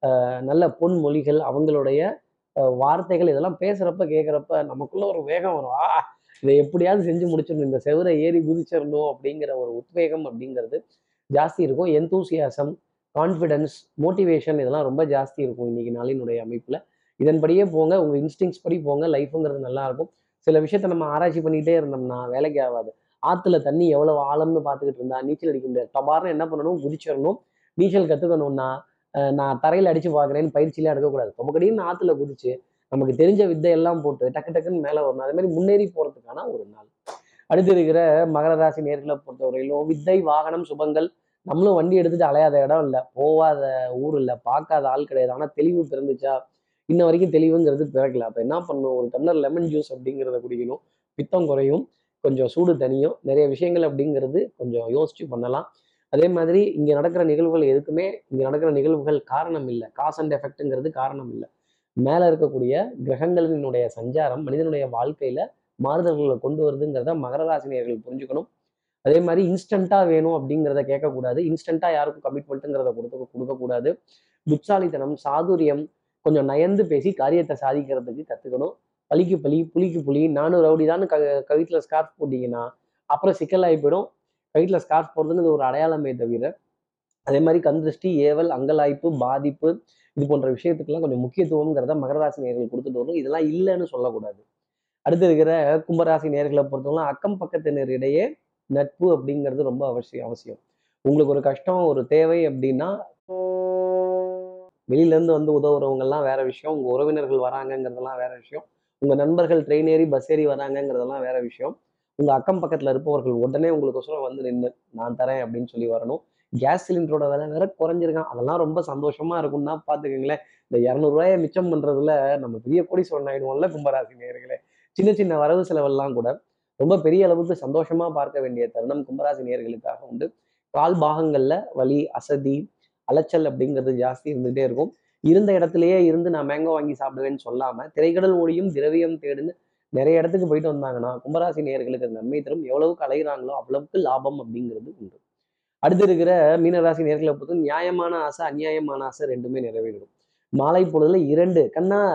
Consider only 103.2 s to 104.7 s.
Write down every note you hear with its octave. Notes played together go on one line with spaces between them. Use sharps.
F#3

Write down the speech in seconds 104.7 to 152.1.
வெளியிலேருந்து வந்து உதவுறவங்கெல்லாம் வேற விஷயம். உங்கள் உறவினர்கள் வராங்கங்கிறதெல்லாம் வேற விஷயம். உங்கள் நண்பர்கள் ட்ரெயின் ஏறி பஸ் ஏறி வராங்கங்கிறதெல்லாம் வேற விஷயம். உங்கள் அக்கம் பக்கத்தில் இருப்பவர்கள் உடனே உங்களுக்கு வந்து நின்று நான் தரேன் அப்படின்னு சொல்லி வரணும். கேஸ் சிலிண்டரோட விலை வேற குறைஞ்சிருக்கான். அதெல்லாம் ரொம்ப சந்தோஷமா இருக்கும்னா பார்த்துக்கோங்களேன் இந்த இரநூறுவாயை மிச்சம் பண்றதுல நம்ம பெரிய கோடீஸ்வரன் ஆயிடுவோம்ல கும்பராசி நேர்களே. சின்ன சின்ன வரவு செலவெல்லாம் கூட ரொம்ப பெரிய அளவுக்கு சந்தோஷமா பார்க்க வேண்டிய தருணம் கும்பராசி நேயர்களுக்காக உண்டு. கால் பாகங்கள்ல வலி அசதி அலைச்சல் அப்படிங்கிறது ஜாஸ்தி இருந்துகிட்டே இருக்கும். இருந்த இடத்துலயே இருந்து நான் மேங்கோ வாங்கி சாப்பிடுவேன்னு சொல்லாம திரைக்கடல் ஓடியும் திரவியம் தேடுன்னு நிறைய இடத்துக்கு போயிட்டு வந்தாங்கன்னா கும்பராசி நேயர்களுக்கு நன்மை தரும். எவ்வளவுக்கு அலைகிறாங்களோ அவ்வளவுக்கு லாபம் அப்படிங்கிறது உண்டு. அடுத்து இருக்கிற மீனராசி நேர்களை பொறுத்து நியாயமான ஆசை அநியாயமான ஆசை ரெண்டுமே நிறைவேறும் மாலை பொழுதுல இரண்டு கண்ணா